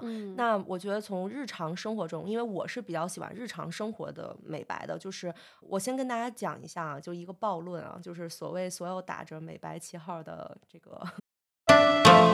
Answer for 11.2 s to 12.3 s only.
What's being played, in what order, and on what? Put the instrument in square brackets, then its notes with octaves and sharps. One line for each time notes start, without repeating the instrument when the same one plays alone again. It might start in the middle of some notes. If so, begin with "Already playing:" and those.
[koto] D4 [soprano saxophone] E5
[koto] F3 A3